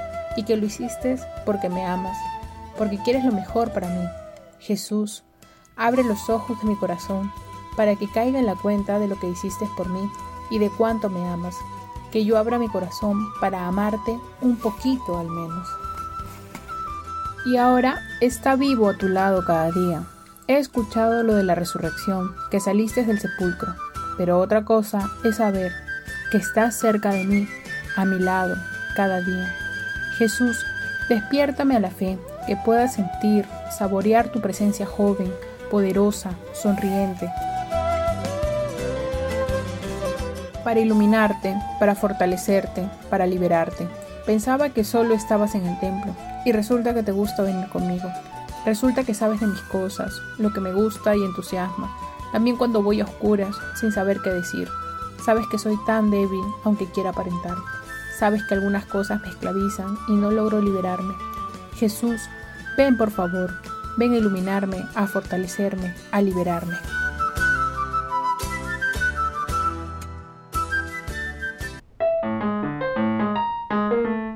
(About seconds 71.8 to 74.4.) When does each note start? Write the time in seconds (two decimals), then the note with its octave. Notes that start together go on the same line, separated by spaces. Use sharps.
72.00 E5
72.23 A2
72.41 G#3
72.63 D3
72.81 C5
72.96 A2
73.19 G#3
73.36 A#5
73.70 G#3
73.91 A#3
74.05 A3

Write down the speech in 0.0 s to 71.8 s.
y que lo hiciste porque me amas, porque quieres lo mejor para mí. Jesús, abre los ojos de mi corazón para que caiga en la cuenta de lo que hiciste por mí y de cuánto me amas, que yo abra mi corazón para amarte un poquito al menos. Y ahora está vivo a tu lado cada día He escuchado lo de la resurrección, que saliste del sepulcro, pero otra cosa es saber que estás cerca de mí, a mi lado, cada día. Jesús, despiértame a la fe, que pueda sentir, saborear tu presencia joven, poderosa, sonriente. Para iluminarte, para fortalecerte, para liberarte. Pensaba que solo estabas en el templo, y resulta que te gusta venir conmigo. Resulta que sabes de mis cosas, lo que me gusta y entusiasma, también cuando voy a oscuras, sin saber qué decir. Sabes que soy tan débil, aunque quiera aparentar. Sabes que algunas cosas me esclavizan y no logro liberarme. Jesús, ven por favor, ven a iluminarme, a fortalecerme, a liberarme.